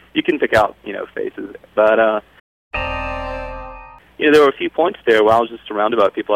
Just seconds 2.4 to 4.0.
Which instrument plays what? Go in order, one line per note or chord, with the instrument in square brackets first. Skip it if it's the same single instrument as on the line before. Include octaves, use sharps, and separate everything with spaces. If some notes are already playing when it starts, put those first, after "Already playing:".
[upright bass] E1 B2 [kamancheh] C4 [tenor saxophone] D5 [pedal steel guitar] D#5 A5 A#5